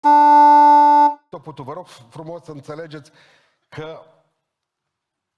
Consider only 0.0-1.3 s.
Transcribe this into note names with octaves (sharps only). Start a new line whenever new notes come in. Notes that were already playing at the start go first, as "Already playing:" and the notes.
D4